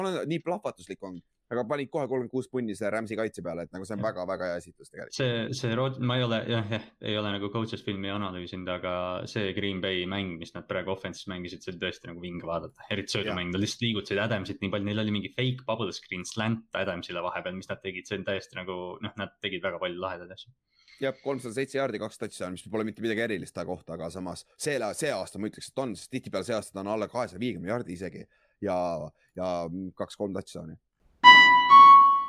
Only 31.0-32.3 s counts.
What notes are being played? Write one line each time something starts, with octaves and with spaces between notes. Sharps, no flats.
B5
C#6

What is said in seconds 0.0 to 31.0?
ei ole nii plahvatuslik olnud aga panid kohe kolmkümmend kuus punni selle Rams'i kaitse peale, et nagu see on väga-väga hea esitus tegelikult. see, see Rod-, ma ei ole jah, jah, ei ole nagu coach'is filmi analüüsinud, aga see Green Bay mäng, mis nad praegu offense'is mängisid, see oli tõesti nagu vinge vaadata, eriti söödumäng, nad lihtsalt liigutasid Adamsit nii palju, neil oli mingi fake bubble screen slant Adamsile vahepeal, mis nad tegid, see on täiesti nagu noh, nad tegid väga palju lahedaid asju. Jah, kolmsada seitse jaardi, kaks touchdown'i, mis pole mitte midagi erilist ta kohta, aga samas see, see aasta ma ütleks, et on, sest tihtipeale see aasta ta on alla kahesaja viiekümne jaardi isegi. Ja, ja kaks-kolm touchdown'i